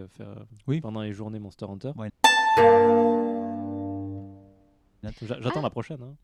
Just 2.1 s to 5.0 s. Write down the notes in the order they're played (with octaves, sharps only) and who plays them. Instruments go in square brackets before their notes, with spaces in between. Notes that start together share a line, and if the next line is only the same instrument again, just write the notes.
[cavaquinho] A5
[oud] G2 A#3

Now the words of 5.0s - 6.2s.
J'attends Ah. la prochaine. hein.